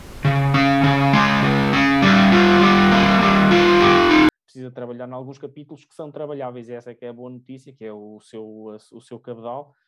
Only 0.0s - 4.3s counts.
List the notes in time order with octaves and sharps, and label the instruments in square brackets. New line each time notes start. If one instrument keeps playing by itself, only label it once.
[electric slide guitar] C#3
C#4
C#3
G#3
C#3
C#4
G3
F4
G3
A#3
G3
F4
G4
D#4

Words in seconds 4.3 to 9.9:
precisa trabalhar em alguns capítulos que são trabalháveis, e essa é que é a boa notícia, que é o seu, o seu cabedal,